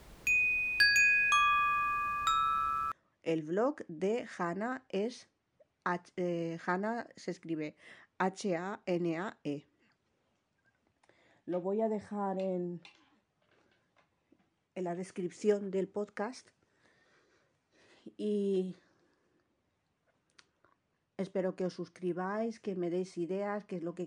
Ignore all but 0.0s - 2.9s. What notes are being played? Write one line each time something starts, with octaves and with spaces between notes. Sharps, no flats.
D#7
G#6
D#7
D6
E6